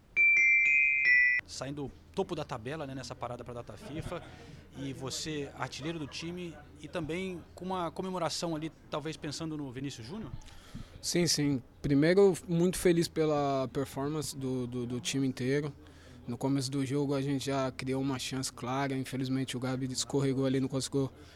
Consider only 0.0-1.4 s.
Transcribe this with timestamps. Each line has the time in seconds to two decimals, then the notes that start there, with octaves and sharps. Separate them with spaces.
0.17 D7
0.37 C7
0.66 D#7
1.05 B6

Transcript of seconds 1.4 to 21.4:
saindo topo da tabela né, nessa parada para a data FIFA. E você, artilheiro do time, e também com uma comemoração ali, talvez pensando no Vinícius Júnior? Sim, sim. Primeiro, muito feliz pela performance do, do, do, time inteiro. No começo do jogo a gente já criou uma chance clara, infelizmente o Gabi escorregou ali, não conseguiu,